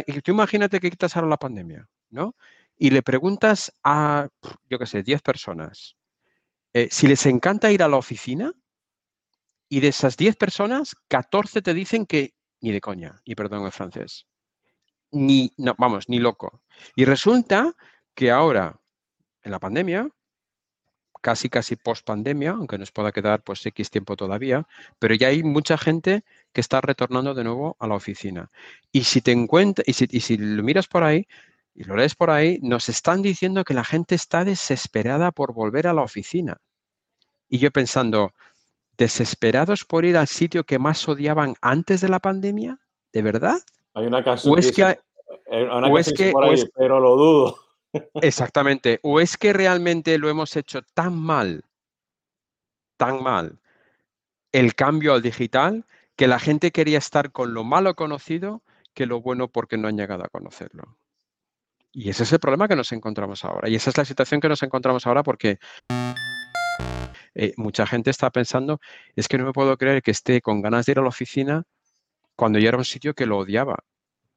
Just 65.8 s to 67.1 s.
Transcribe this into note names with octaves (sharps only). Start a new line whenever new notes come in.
B2
A6
F5
B1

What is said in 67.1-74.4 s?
eh, mucha gente está pensando, es que no me puedo creer que esté con ganas de ir a la oficina cuando yo era un sitio que lo odiaba